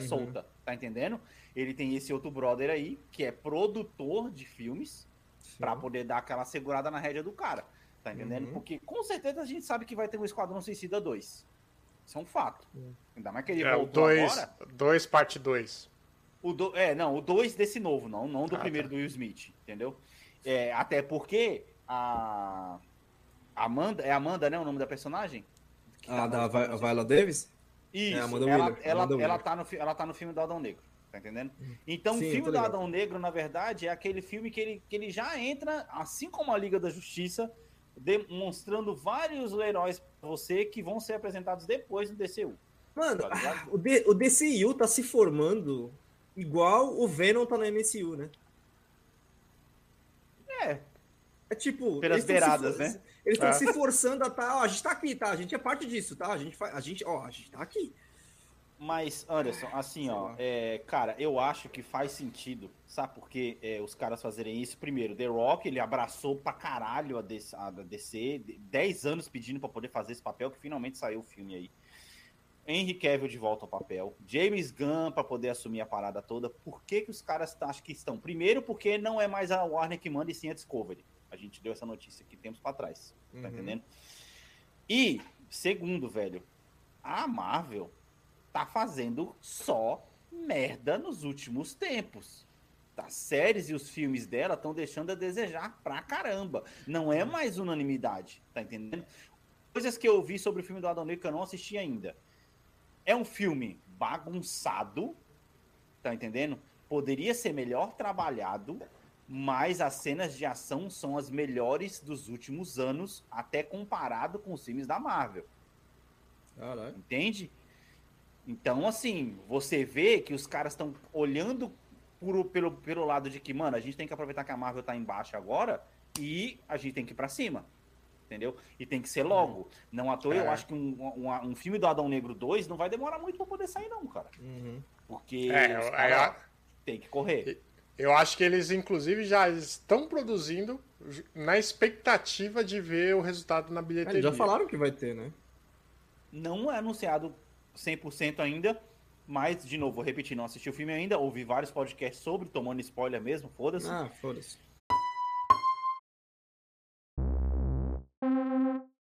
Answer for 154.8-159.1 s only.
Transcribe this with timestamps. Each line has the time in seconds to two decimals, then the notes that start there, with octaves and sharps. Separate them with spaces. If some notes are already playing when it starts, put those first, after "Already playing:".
154.90 B5
155.50 C6
157.18 C2
158.22 C4